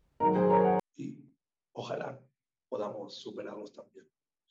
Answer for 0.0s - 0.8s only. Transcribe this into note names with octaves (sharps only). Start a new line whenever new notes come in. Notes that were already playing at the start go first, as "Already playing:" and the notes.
G#2 D#3 F#3 A#4
G#4 C5
A#4 C#5
F#5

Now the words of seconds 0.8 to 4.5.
y ojalá podamos superarlos también.